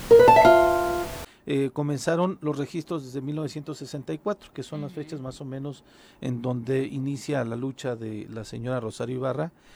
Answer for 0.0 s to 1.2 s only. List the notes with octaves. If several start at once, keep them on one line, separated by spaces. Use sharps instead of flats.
A#4
B4
A5
E5
F4